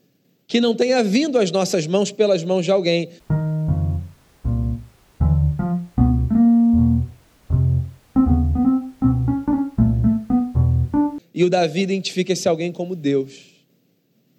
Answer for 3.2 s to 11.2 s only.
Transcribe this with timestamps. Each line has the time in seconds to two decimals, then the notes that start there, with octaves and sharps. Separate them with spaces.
3.30 D#3
3.68 F2 C#3
4.44 C2 A#2
5.20 D#2 D3 E3
5.59 F3
5.98 C#2 B2 B3
6.30 A3
6.35 A#3
6.73 E2 B2
7.50 F2 C3
8.16 C4
8.26 D#2 C#3 B3
8.55 B3
8.65 C4
9.02 C#2 B2 C4
9.28 C#4
9.48 D4
9.53 C#4
9.78 C2 A#2 A3
10.04 A3
10.30 B3
10.55 E2 B2
10.94 D4